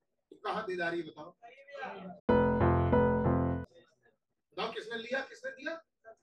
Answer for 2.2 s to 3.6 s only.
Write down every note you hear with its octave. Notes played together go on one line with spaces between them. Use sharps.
F1 B4
F2 C3 F3
F1 B4
F2 C3 F3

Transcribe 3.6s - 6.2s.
बताओ किसने लिया किसने दिया?